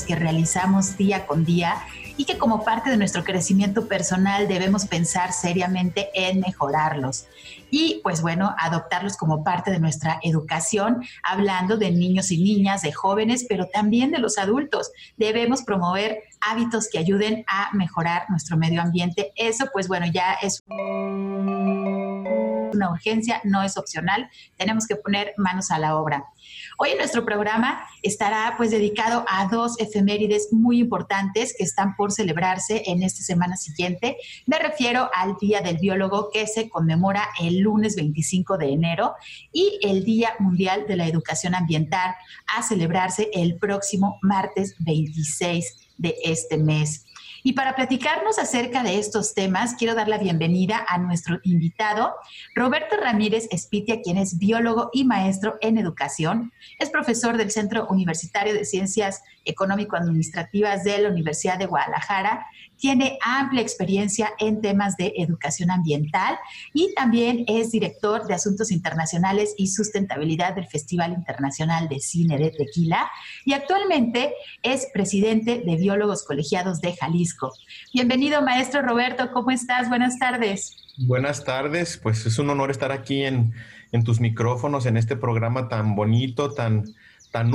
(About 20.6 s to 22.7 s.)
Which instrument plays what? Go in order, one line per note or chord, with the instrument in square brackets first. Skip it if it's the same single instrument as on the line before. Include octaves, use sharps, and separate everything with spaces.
[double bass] G3 [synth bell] E5
[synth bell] D5
E5
F5
E5
D5
[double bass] A3 [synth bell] C#5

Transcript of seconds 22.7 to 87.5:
una urgencia, no es opcional. Tenemos que poner manos a la obra. Hoy en nuestro programa estará pues dedicado a dos efemérides muy importantes que están por celebrarse en esta semana siguiente. Me refiero al Día del Biólogo que se conmemora el lunes 25 de enero y el Día Mundial de la Educación Ambiental a celebrarse el próximo martes 26 de este mes. Y para platicarnos acerca de estos temas, quiero dar la bienvenida a nuestro invitado, Roberto Ramírez Espitia, quien es biólogo y maestro en educación. Es profesor del Centro Universitario de Ciencias Económico-Administrativas de la Universidad de Guadalajara. Tiene amplia experiencia en temas de educación ambiental y también es director de Asuntos Internacionales y Sustentabilidad del Festival Internacional de Cine de Tequila y actualmente es presidente de Biólogos Colegiados de Jalisco. Bienvenido, maestro Roberto, ¿cómo estás? Buenas tardes. Buenas tardes, pues es un honor estar aquí en, en tus micrófonos, en este programa tan bonito, tan, tan